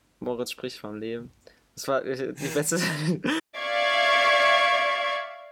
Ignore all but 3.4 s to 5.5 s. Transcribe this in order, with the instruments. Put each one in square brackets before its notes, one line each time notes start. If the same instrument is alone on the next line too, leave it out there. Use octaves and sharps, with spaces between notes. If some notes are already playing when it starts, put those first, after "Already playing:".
[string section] D5 E5 F5 C#6 G#6